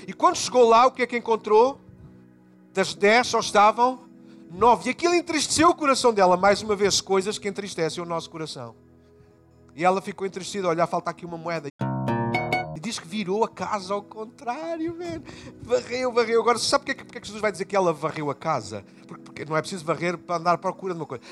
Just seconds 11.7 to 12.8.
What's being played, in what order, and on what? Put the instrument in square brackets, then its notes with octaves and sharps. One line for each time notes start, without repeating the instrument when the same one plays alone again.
[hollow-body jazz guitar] C2
A#2
D#2 F#5
F#5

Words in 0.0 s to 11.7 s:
E quando chegou lá, o que é que encontrou? Das dez só estavam nove. E aquilo entristeceu o coração dela. Mais uma vez, coisas que entristecem o nosso coração. E ela ficou entristecida, olha, falta aqui uma moeda.